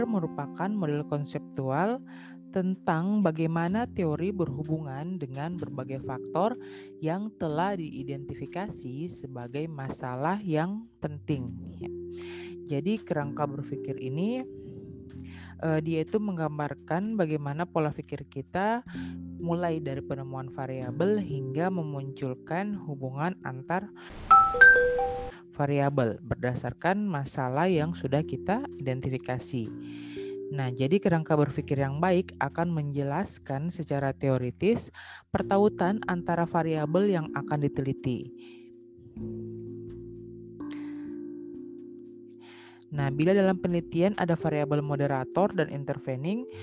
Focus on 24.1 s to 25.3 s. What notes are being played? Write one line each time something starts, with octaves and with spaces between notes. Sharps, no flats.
G5 E6
B4
G6
B4
G5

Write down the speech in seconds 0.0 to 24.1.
merupakan model konseptual tentang bagaimana teori berhubungan dengan berbagai faktor yang telah diidentifikasi sebagai masalah yang penting. Ya. Jadi kerangka berpikir ini uh, dia itu menggambarkan bagaimana pola pikir kita mulai dari penemuan variabel hingga memunculkan hubungan antar